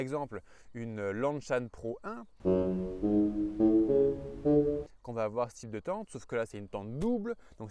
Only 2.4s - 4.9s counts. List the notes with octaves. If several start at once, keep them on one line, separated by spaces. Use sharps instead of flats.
F#2
G#2
A2
C#3
D3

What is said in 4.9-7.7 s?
qu'on va avoir ce type de tente, sauf que là c'est une tente double, donc